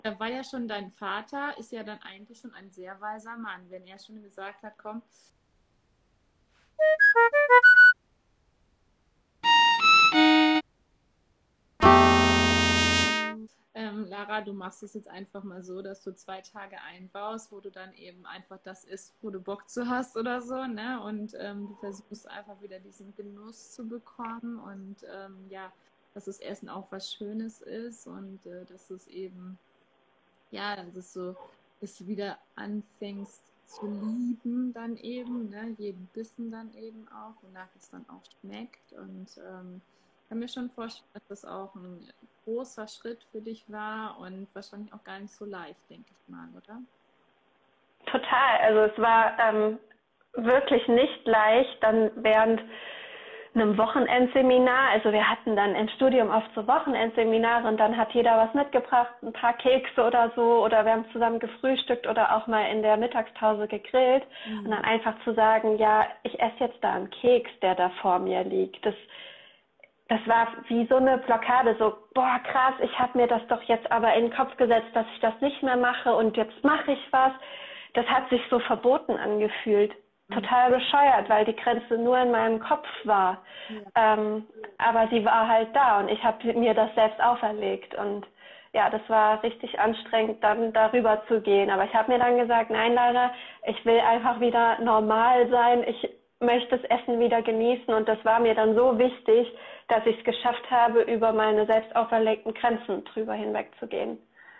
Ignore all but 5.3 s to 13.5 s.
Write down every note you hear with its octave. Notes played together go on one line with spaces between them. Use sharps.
D#5
G#6
A#4
D5
B4
F#6
F#6
A#5
E6
D#4 F#5
F2 A3 B3 D#4 G4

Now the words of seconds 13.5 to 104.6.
ähm, Lara, du machst es jetzt einfach mal so, dass du zwei Tage einbaust, wo du dann eben einfach das isst, wo du Bock zu hast oder so, ne? Und ähm, du versuchst einfach wieder diesen Genuss zu bekommen und ähm, ja, dass das Essen auch was Schönes ist und äh, dass es eben, ja, dass es so, dass du wieder anfängst zu lieben dann eben, ne? Jeden Bissen dann eben auch, wonach es dann auch schmeckt und ähm, kann mir schon vorstellen, dass das auch ein großer Schritt für dich war und wahrscheinlich auch gar nicht so leicht, denke ich mal, oder? Total. Also es war ähm, wirklich nicht leicht, dann während einem Wochenendseminar, also wir hatten dann im Studium oft so Wochenendseminare und dann hat jeder was mitgebracht, ein paar Kekse oder so oder wir haben zusammen gefrühstückt oder auch mal in der Mittagspause gegrillt mhm. und dann einfach zu sagen, ja, ich esse jetzt da einen Keks, der da vor mir liegt. Das das war wie so eine Blockade, so, boah, krass, ich habe mir das doch jetzt aber in den Kopf gesetzt, dass ich das nicht mehr mache und jetzt mache ich was. Das hat sich so verboten angefühlt. Total bescheuert, weil die Grenze nur in meinem Kopf war. Ja. Ähm, aber sie war halt da und ich habe mir das selbst auferlegt. Und ja, das war richtig anstrengend, dann darüber zu gehen. Aber ich habe mir dann gesagt, nein, Lara, ich will einfach wieder normal sein. Ich möchte das Essen wieder genießen und das war mir dann so wichtig, dass ich es geschafft habe, über meine selbst auferlegten Grenzen drüber hinwegzugehen.